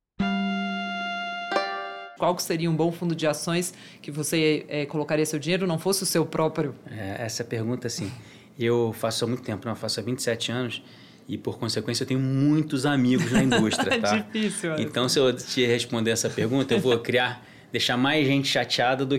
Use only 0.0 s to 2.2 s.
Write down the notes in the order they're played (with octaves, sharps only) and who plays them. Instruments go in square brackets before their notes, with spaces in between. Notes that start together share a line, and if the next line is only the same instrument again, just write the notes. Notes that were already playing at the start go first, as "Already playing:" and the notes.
[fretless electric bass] G3 [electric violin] F5
[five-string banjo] G4 D5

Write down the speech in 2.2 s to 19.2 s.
Qual seria um bom fundo de ações que você é, colocaria seu dinheiro, não fosse o seu próprio? É, essa pergunta, assim, eu faço há muito tempo, não, eu faço há 27 anos, e por consequência eu tenho muitos amigos na indústria, tá? Difícil. Então, se eu te responder essa pergunta, eu vou criar, deixar mais gente chateada do